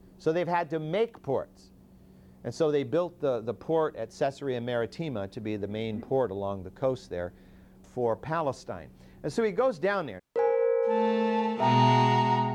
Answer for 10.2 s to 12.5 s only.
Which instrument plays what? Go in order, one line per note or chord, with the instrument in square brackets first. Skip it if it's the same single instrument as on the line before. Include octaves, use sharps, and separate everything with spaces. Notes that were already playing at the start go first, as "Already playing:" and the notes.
[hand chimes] A#4 C5 G#5
[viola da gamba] A3 [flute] A5
[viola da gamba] B2 G#3 F#4 [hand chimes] E5 G5 A5 [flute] A#5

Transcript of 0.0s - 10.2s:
So they've had to make ports. And so they built the, the port at Caesarea Maritima to be the main port along the coast there for Palestine. And so he goes down there.